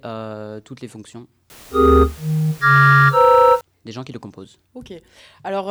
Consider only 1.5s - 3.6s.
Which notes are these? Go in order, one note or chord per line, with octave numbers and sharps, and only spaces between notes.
D2 C4 G4 G#4 A#4 D#6
D#3
C#3 D6 F6 G#6 A#6
B4 C5 A#5 E6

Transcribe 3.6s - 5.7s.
des gens qui le composent? Ok. Alors